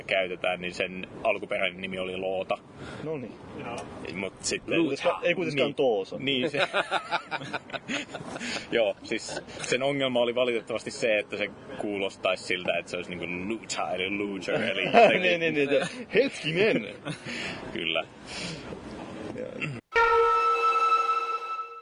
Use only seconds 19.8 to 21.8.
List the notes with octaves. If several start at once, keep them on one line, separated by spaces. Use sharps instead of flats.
A#4 E6